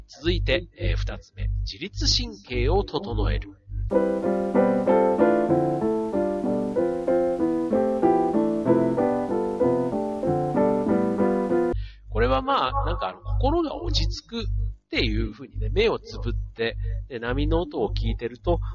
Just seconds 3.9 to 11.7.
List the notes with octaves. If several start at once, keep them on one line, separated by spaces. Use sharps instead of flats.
G3 C4 E4 B4
G3 C4 F4
B2 G3 C4 G4 B4
G3 C4 F4 A4
E3 A3 D4 F4 B4
D3 F3 C4 E4
A3 E4 A4
G3 D4 F4
B2 G3 D4 A4
F3 C4 F4 B4
F3 C4 F4
E3 B3 E4
A3 C4 G4
F3 B3 E4 G4
E3 A3 D4
C3 F3 A3 E4 B4
B2 B3 D4 G4 B4
G3 B3 F4 A4
C3 F3 B3 F4 B4
A3 D4 G4
D3 F3 C4
B2 G3 D4 A4
A2 G3 B3
G3 B3 F4
F3 B3 F4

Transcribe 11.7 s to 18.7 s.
これはまあ、なんかあの、心が落ち着くっていう風にね、目をつぶって、で、波の音を聞いてると、